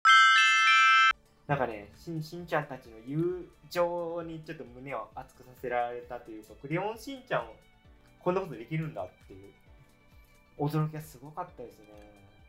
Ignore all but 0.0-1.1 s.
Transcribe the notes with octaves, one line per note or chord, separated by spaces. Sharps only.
E6 G6 C7 G7
A6 E7 G7
A6 D7 G7